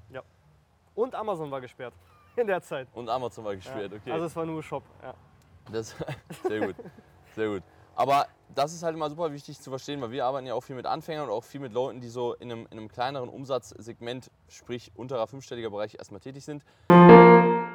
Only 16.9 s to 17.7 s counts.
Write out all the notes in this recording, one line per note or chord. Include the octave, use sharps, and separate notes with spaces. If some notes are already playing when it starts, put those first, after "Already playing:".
Already playing: F3
A#3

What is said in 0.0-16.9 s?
Ja. Und Amazon war gesperrt. in der Zeit. Und Amazon war gesperrt, okay. Also es war nur Shop. Ja. Das, sehr gut, sehr gut. Aber das ist halt immer super wichtig zu verstehen, weil wir arbeiten ja auch viel mit Anfängern und auch viel mit Leuten, die so in einem, in einem kleineren Umsatzsegment, sprich unterer fünfstelliger Bereich erstmal tätig sind.